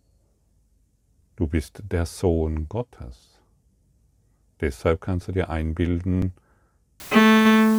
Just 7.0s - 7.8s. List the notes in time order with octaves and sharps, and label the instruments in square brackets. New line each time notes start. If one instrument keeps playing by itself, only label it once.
[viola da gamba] A3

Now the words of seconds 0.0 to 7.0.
Du bist der Sohn Gottes. Deshalb kannst du dir einbilden,